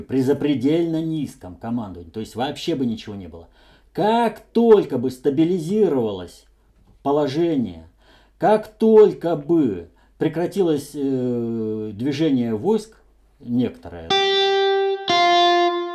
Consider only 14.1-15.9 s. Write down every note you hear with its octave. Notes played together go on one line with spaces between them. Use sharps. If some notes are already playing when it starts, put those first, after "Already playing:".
G4
F4